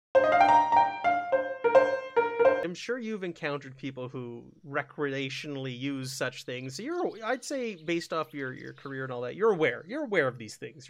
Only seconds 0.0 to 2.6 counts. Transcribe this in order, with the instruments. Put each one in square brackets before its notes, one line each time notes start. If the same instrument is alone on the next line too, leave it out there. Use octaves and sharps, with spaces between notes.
[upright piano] C5
D#5
F5
G5
A#5
A#5
G5
F5
C5
A#4
C5
A#4
A#4
C5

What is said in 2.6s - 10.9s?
I'm sure you've encountered people who recreationally use such things. So you're, I'd say, based off your your career and all that, you're aware. You're aware of these things.